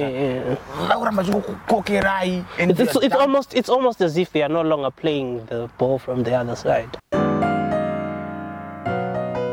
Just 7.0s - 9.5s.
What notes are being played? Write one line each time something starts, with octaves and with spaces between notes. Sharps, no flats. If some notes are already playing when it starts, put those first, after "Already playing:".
F#2 D#3 G#3 B3 D5
F5
D#5
B2 F#3 B3 F5
D#5
B4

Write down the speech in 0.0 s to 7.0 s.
eh, eh. Vakuramba chingokukokerai, and It's, it's, we are it's almost it's almost as if they are no longer playing the ball from the other side.